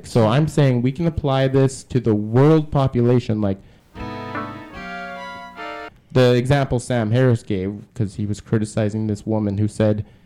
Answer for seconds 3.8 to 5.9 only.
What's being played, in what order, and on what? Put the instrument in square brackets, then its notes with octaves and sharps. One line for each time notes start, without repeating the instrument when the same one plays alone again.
[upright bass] G#2 C3 [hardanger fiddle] B3 E4 [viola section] D#4 A4
[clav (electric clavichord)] A3 D4
[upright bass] F#3 B3 [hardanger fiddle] G4 [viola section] C#5 F5
[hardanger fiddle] B5
[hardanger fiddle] D#4 [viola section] A4 D5 F5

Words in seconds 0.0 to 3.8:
So I'm saying we can apply this to the world population, like